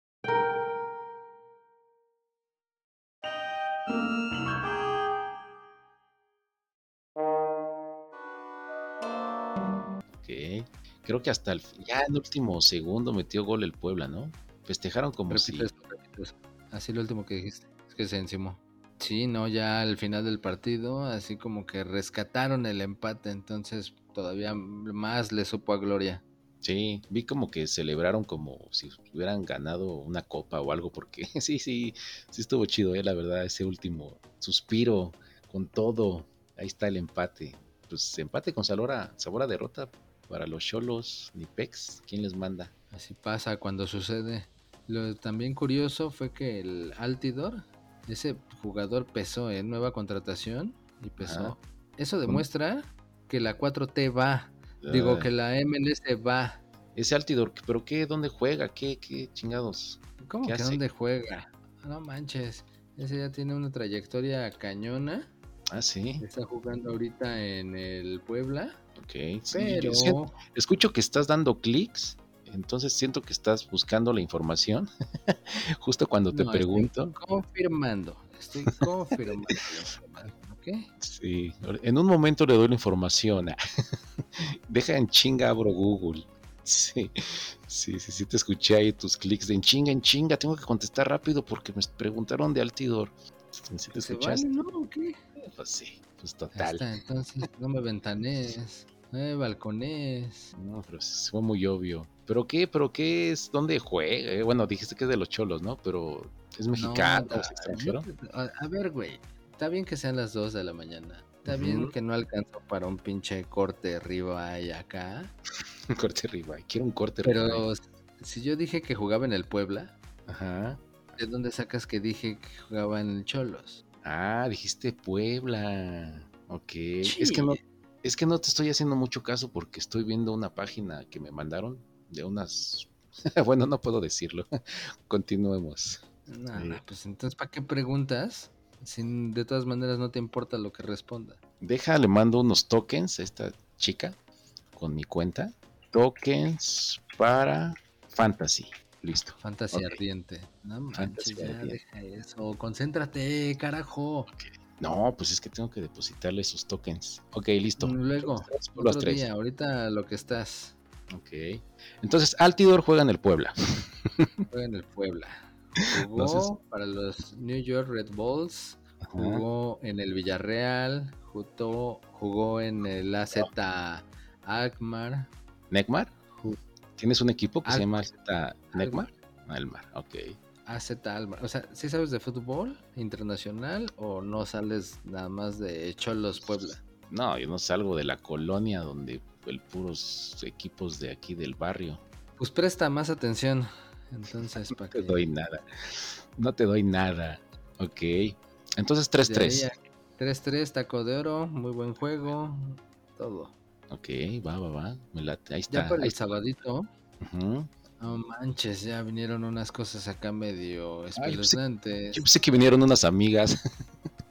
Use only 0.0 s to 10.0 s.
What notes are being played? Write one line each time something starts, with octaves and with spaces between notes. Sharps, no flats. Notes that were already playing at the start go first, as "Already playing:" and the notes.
A#4 G5
D#5 G5 F7
A3 A#3 E6 F6
C2 F7 F#7
C#6 G6 G#6
G#4 G5 A#5 D6
D#3
D4 F#4 B4
D#5
A#3 C5 D5 E5
G3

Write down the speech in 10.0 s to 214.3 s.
Ok. Creo que hasta el ya en el último segundo metió gol el Puebla, ¿no? Festejaron como si. Eso. Así lo último que dijiste. Es que se encimó. Sí, no, ya al final del partido, así como que rescataron el empate, entonces todavía más le supo a Gloria. Sí, vi como que celebraron como si hubieran ganado una copa o algo, porque sí, sí, sí estuvo chido, eh, la verdad, ese último suspiro con todo. ahí está el empate. Pues empate con sabor a, sabor a derrota para los Cholos, ni Pex. ¿Quién les manda? Así pasa cuando sucede. Lo también curioso fue que el Altidor, ese jugador pesó en nueva contratación y pesó. Ajá. Eso demuestra que la 4T va. Digo que la MLS va. Ese Altidor, ¿pero qué? ¿Dónde juega? ¿Qué, qué chingados? ¿Cómo ¿Qué que hace? dónde juega? No manches. Ese ya tiene una trayectoria cañona. Ah, sí, Está jugando ahorita en el Puebla. ok. Pero siento- escucho que estás dando clics, entonces siento que estás buscando la información. Justo cuando te No, estoy pregunto. confirmando. Estoy confirmando. Sí, en un momento le doy la información. Deja en chinga, abro Google. Sí, sí, sí, sí, te escuché ahí tus clics de en chinga, en chinga. Tengo que contestar rápido porque me preguntaron de Altidor. ¿Sí te ¿Se escuchaste? vale, no? ¿O qué? Pues sí, pues total. está, entonces no me ventanes, no me balcones. No, pero fue muy obvio. ¿Pero qué? ¿Pero qué es? ¿Dónde juega? Eh, Bueno, dijiste que es de los cholos, ¿no? Pero es mexicano, No, es extranjero. A, a ver, güey. Está bien que sean las 2 de la mañana. Está bien que no alcanzó para un pinche corte arriba y acá. Un corte arriba. Quiero un corte arriba. Pero si yo dije que jugaba en el Puebla, Ajá. ¿de dónde sacas que dije que jugaba en el Cholos? Ah, dijiste Puebla. Ok. Sí. Es que no, es que no te estoy haciendo mucho caso porque estoy viendo una página que me mandaron de unas. bueno, no puedo decirlo. Continuemos. No, Sí. no, pues entonces, ¿para qué preguntas? Si de todas maneras no te importa lo que responda. Deja, le mando unos tokens a esta chica con mi cuenta. Tokens para Fantasy. Listo. Fantasía Ok. ardiente. No manches, Fantasía ya ardiente. deja eso. Concéntrate, carajo. No, pues es que tengo que depositarle esos tokens. Ok, listo. Luego, Los tres, por los otro tres. día, ahorita lo que estás. Ok. Entonces, Altidor juega en el Puebla. Juega en el Puebla. Jugó Entonces- para los New York Red Bulls. Ajá. Jugó en el Villarreal. Jugó, jugó en el AZ Alkmaar. ¿Necmar? ¿Tienes un equipo que se Almar. llama Zeta Necmar? Almar, ok. AZ Alkmaar. O sea, ¿sí sabes de fútbol internacional o no sales nada más de Cholos Puebla? No, yo no salgo de la colonia donde el puros equipos de aquí del barrio. Pues presta más atención. Entonces, para No te doy nada. No te doy nada. Ok. Entonces 3-3. 3-3, taco de oro, muy buen juego, todo. Ok, va, va, va. Me late. Ahí está. Ya para ahí el está. sabadito, Ujú. no manches, ya vinieron unas cosas acá medio pensé- espeluznantes. Yo pensé que vinieron unas amigas.